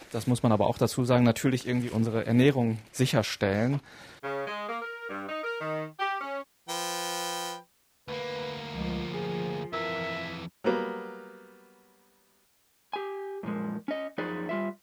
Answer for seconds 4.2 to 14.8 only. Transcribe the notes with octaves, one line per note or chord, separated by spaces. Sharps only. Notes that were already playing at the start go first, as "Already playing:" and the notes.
C#3
G#3
A#3
A#4
G2
D#4
A#4
D#3
G4
C#4
F3 B4 G5
D2 A#3 B4
C#2 F3
G#4
F2 E3 A#4 E5
F#3 G3 A#3 B3
G4 G#5
F#2 A#2 F3 G#3
C#4 D#5
F#2 F3 D#4 G#4 B4 D5
G3 F4 E5